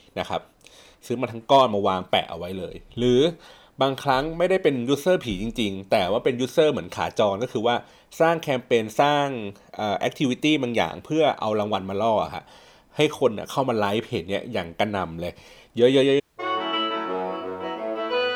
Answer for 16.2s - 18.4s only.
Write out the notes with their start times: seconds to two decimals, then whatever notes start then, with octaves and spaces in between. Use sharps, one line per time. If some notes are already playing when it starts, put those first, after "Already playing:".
16.38 A2 F#4
16.54 F#3 A3 C#4 E4
16.72 A2 E4
16.89 F#3 A3 C#4 E4
17.06 F#2
17.23 F#3 B3 E4
17.40 F#2
17.58 F#3 B3 E4
17.75 A2
17.94 A3 E4
18.10 A2 B3 B4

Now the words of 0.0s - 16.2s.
นะครับซื้อมาทั้งก้อนมาวางแปะเอาไว้เลย หรือ บางครั้งไม่ได้เป็น user ผีจริง ๆ แต่ว่าเป็น user เหมือนขาจรก็คือว่า สร้างแคมเปญสร้าง activity บางอย่างเพื่อเอารางวัลมาล่อฮะ ให้คนเข้ามาไลค์เพจเนี้ยอย่างกระหน่ำเลยเย